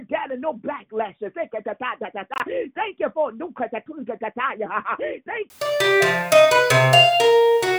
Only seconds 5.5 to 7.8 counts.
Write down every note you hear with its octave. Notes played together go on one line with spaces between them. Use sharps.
D5
G4
F3
D#4
B4
C3
F5
A#4
F#4